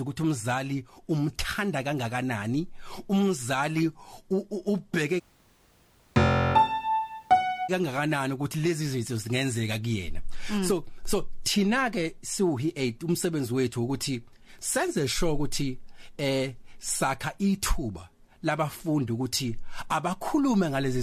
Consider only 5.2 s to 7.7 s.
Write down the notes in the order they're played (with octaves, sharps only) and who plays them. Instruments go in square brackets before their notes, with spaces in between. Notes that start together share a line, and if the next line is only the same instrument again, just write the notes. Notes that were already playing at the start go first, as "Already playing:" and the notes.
[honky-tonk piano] F1
A5
F#5